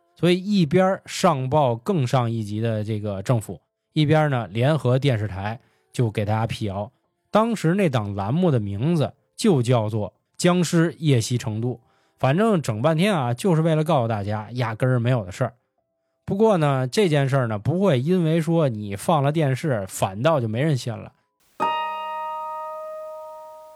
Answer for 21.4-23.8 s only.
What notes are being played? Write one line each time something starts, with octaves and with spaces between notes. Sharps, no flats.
D#5 A#5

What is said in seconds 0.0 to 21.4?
所以一边上报更上一级的这个政府，一边呢联合电视台就给大家辟谣。当时那档栏目的名字就叫做《僵尸夜袭成都》，反正整半天啊，就是为了告诉大家压根儿没有的事儿。不过呢，这件事儿呢不会因为说你放了电视，反倒就没人信了。